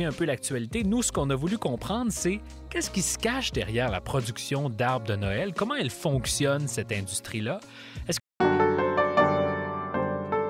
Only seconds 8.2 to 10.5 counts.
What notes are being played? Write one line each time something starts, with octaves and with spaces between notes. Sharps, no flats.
F#2 D3 G3 D4 F#4
A4
C5
D5
F#2 D3 G3 D4 D5
F#2 D3 G3 D4 C5
A4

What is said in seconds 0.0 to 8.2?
un peu l'actualité. Nous, ce qu'on a voulu comprendre, c'est qu'est-ce qui se cache derrière la production d'arbres de Noël? Comment elle fonctionne, cette industrie-là? Est-ce